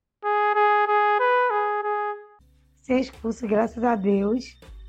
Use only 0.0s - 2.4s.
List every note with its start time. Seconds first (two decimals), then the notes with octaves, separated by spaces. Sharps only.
0.24 G#4
0.55 G#4
0.87 G#4
1.20 B4
1.50 G#4
1.83 G#4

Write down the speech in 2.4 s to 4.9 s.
Seis cursos, graças a Deus.